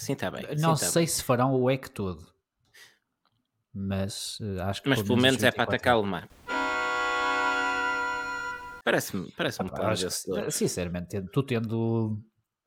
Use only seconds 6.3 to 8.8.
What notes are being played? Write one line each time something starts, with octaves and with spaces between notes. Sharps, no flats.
C#4 D#4 F#4 B4 F6